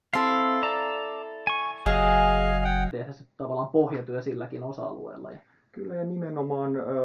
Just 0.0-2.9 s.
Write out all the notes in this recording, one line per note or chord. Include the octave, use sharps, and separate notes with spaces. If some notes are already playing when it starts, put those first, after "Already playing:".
C4 E4 A4 F5 C6
D5 A5 A#5
G#5 C#6
F#1 F#3 G#4 D#5 F5 G#5
F#5 G5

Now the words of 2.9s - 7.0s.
tehdä se tavallaan pohjatyö silläkin osa-alueella. Kyllä, ja nimenomaan äh,